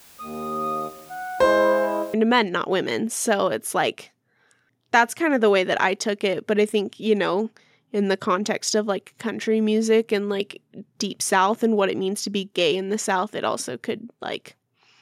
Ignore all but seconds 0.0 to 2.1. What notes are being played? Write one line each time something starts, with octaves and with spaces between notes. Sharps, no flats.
D#2 D#6
F#5
G#3 E4 C5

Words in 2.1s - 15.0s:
into men not women so it's like that's kind of the way that i took it but i think you know in the context of like country music and like deep south and what it means to be gay in the south it also could like